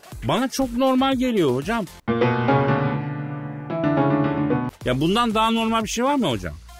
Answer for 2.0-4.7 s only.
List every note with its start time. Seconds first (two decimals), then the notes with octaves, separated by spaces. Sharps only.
2.08 A#2 A#3
2.21 B2 B3
2.48 C#3 C#4
2.68 D3 D4
3.70 E3 E4
3.83 D3 D4
3.97 C#3 C#4
4.10 D3 D4
4.24 D3 D4
4.38 D3 D4
4.50 B2 B3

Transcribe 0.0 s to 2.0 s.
Bana çok normal geliyor hocam.